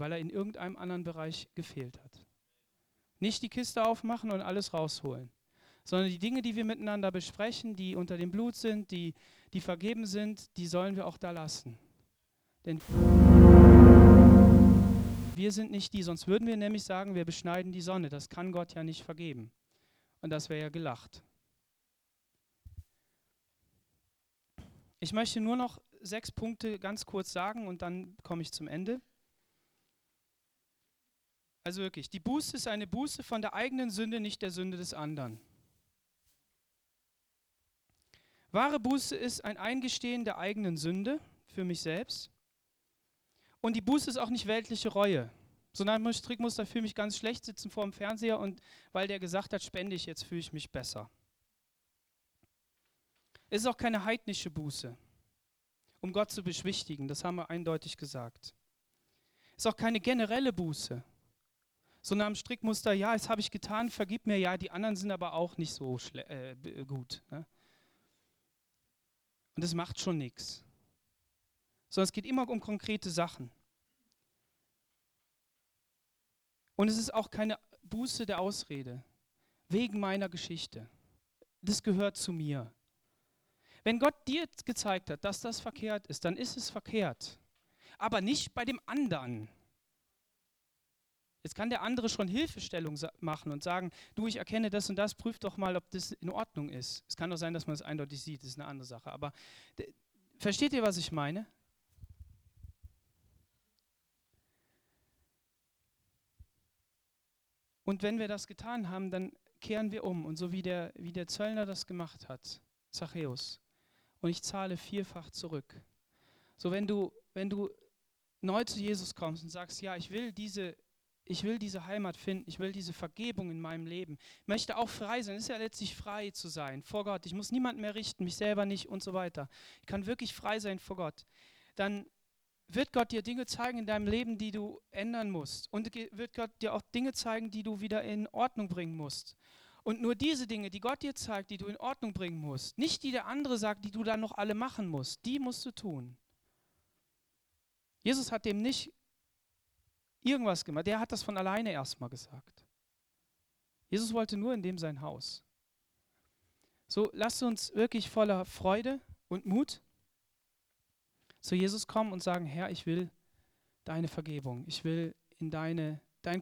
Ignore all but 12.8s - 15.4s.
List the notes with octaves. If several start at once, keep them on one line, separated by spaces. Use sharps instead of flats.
G1 D2 G2 B2 F3 A#3